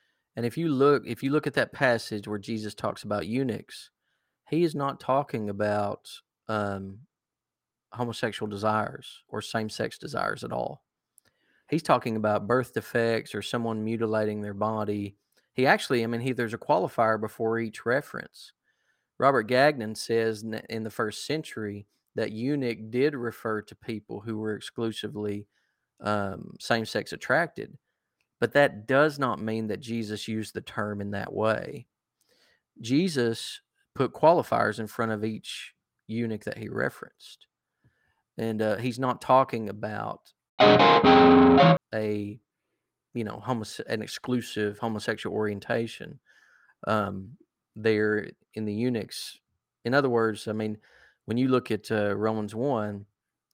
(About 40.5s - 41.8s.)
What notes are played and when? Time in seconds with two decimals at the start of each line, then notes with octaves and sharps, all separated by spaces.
40.60 B1 F2 G#4 D5 D#5 F#5
40.79 A4 A#4 C5 F5 G#5
41.03 F2 C4 G#4 A4 G5
41.58 E3 C#5 F5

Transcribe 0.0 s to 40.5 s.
and if you look if you look at that passage where Jesus talks about eunuchs, he is not talking about um, homosexual desires or same sex desires at all. He's talking about birth defects or someone mutilating their body. He actually, I mean, he there's a qualifier before each reference. Robert Gagnon says in the first century that eunuch did refer to people who were exclusively um, same sex attracted. But that does not mean that Jesus used the term in that way. Jesus put qualifiers in front of each eunuch that he referenced. And uh, he's not talking about